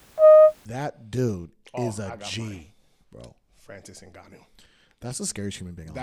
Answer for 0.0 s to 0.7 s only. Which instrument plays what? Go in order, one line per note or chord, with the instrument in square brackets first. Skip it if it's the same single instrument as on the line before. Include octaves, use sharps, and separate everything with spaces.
[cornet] D#5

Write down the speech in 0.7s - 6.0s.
That dude oh, is Oh, I a G, mine. bro. Francis Ngannou. That's the scariest human being alive.